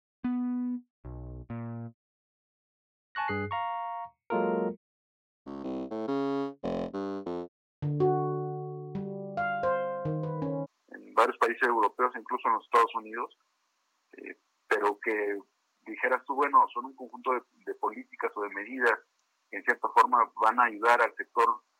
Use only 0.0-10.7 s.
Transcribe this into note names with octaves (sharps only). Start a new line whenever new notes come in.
B3
B1
A#2
G#5 A5 C#6 F#6 A#6
G2 G#4 F#6 C7
F5 A#5 C#6
F#3 G#3 A#3 F4 A4 A#4
C#2
C2
A2
C#3
F1
G2
F2
D3
F#4
G3
F5
C5
D#3
B4
C#4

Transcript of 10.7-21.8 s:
en varios países europeos, incluso en los Estados Unidos, eh, pero que dijeras tú, bueno, son un conjunto de, políticas o de medidas que en cierta forma van a ayudar al sector